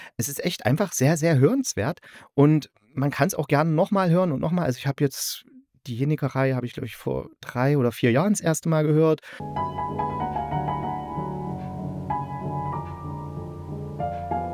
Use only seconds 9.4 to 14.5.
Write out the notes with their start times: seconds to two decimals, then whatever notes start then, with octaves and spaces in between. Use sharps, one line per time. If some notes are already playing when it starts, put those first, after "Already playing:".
Already playing: F#2 D3 G#3 B3 G#5
9.56 F#2 G#5 B5
9.78 G#5 B5
9.89 D3 G#3 B3
9.99 G#5 B5
10.10 B5
10.20 D2 F#5 A#5
10.36 F5 G#5
10.51 D3 F#3 F#5 A#5
10.68 G#5 B5
10.83 D2 F#5 A#5
11.15 D3 F#3
11.46 F#1
11.78 F#2 D3
12.10 F#1 G#5 B5
12.41 F#2 D3
12.66 B5
12.72 F2 A#5 D6
13.04 D3 G#3
13.37 F2
13.68 D3 G#3
13.99 F2 D5 F5
14.31 F3 B3 F5 G#5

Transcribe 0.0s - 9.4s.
Es ist echt einfach sehr, sehr hörenswert und man kann es auch gerne nochmal hören und nochmal. Also ich habe jetzt die Jenikerei habe ich, glaube ich, vor drei oder vier Jahren das erste Mal gehört.